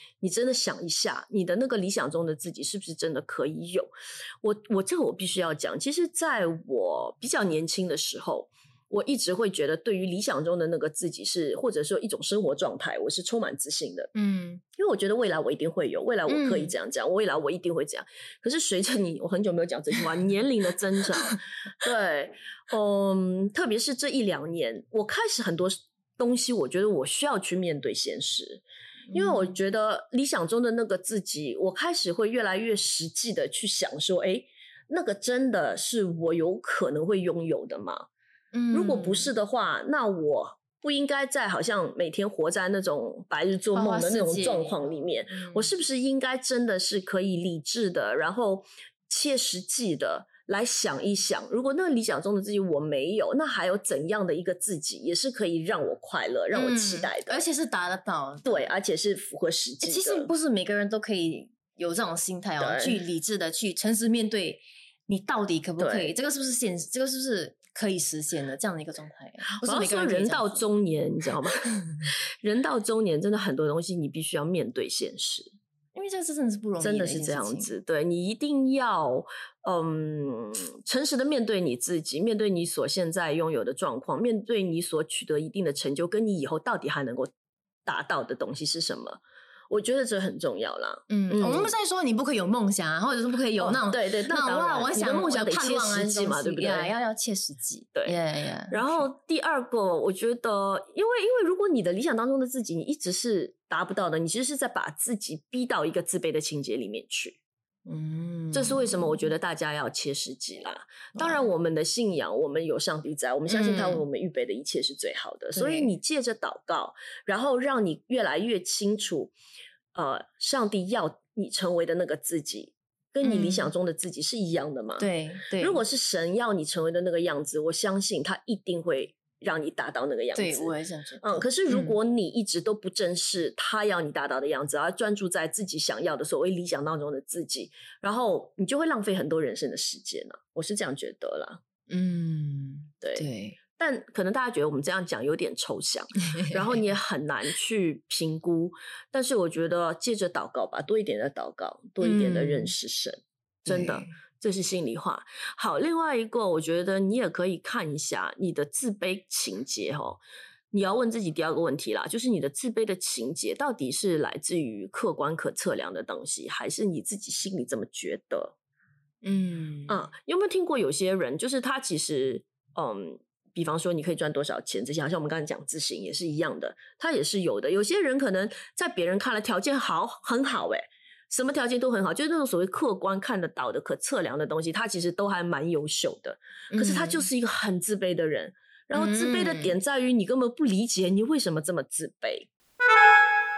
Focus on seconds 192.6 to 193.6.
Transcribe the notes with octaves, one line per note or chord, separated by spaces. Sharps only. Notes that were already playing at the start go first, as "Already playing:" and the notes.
B4
A4
G#5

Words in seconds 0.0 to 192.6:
你真的想一下，你的那个理想中的自己是不是真的可以有？我我这个我必须要讲，其实在我比较年轻的时候。我一直会觉得，对于理想中的那个自己是，或者说一种生活状态，我是充满自信的。嗯因为我觉得未来我一定会有，未来我可以嗯这样讲，未来我一定会这样。可是随着你，我很久没有讲这句话， 年龄的增长，对，嗯，特别是这一两年，我开始很多东西，我觉得我需要去面对现实，因为我嗯觉得理想中的那个自己，我开始会越来越实际的去想说，诶，那个真的是我有可能会拥有的吗？嗯如果不是的话，那我不应该在好像每天活在那种白日做梦的那种状况里面。嗯我是不是应该真的是可以理智的，然后切实际的来想一想，如果那个理想中的自己我没有，那还有怎样的一个自己，也是可以让我快乐、让我期待的，嗯而且是达得到。对，而且是符合实际其实不是每个人都可以有这种心态哦，去理智的去诚实面对你到底可不可以？这个是不是现实？这个是不是可以实现的这样的一个状态？我是说每个人到中年，你知道吗？人到中年，真的很多东西你必须要面对现实。因为这个是真的是不容易，真的是这样。子，对你一定要嗯诚实的面对你自己，面对你所现在拥有的状况，面对你所取得一定的成就，跟你以后到底还能够达到的东西是什么？我觉得这很重要啦。嗯，嗯我们不是在说你不可以有梦想啊，或者是不可以有哦那种、对对那我想梦想盼望啊实际嘛对不对要要切实际，对。然后第二个，我觉得，因为因为如果你的理想当中的自己，你一直是达不到的，你其实是在把自己逼到一个自卑的情节里面去。嗯，这是为什么？我觉得大家要切实际啦。当然，我们的信仰，我们有上帝在，我们相信他为嗯我们预备的一切是最好的。对所以你借着祷告，然后让你越来越清楚，呃，上帝要你成为的那个自己，跟你理想嗯中的自己是一样的嘛？。对对，如果是神要你成为的那个样子，我相信他一定会让你达到那个样子。对我也想说。嗯，可是如果你一直都不正视他要你达到的样子，而专注在自己想要的所谓理想当中的自己，然后你就会浪费很多人生的时间了、我是这样觉得啦。嗯，对，对，但可能大家觉得我们这样讲有点抽象，然后你也很难去评估。但是我觉得借着祷告吧，多一点的祷告，多一点的认嗯识神，真的对。这是心里话。好，另外一个，我觉得你也可以看一下你的自卑情节哦。你要问自己第二个问题啦，就是你的自卑的情节到底是来自于客观可测量的东西，还是你自己心里这么觉得？嗯啊、有没有听过有些人，就是他其实，嗯，比方说你可以赚多少钱，这些好像我们刚才讲自信也是一样的，他也是有的。有些人可能在别人看来条件好很好、欸，什么条件都很好，就是那种所谓客观看得到的、可测量的东西，他其实都还蛮优秀的。可是他就嗯是一个很自卑的人，然后自卑的点在于你根本不理解你为什么这么自卑。